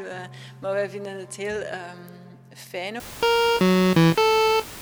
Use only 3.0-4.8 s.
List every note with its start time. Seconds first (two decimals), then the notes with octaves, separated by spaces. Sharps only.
3.23 A#4
3.61 F#3
3.96 E3
4.18 A4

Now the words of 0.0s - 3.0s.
uh, maar wij vinden het heel um, fijn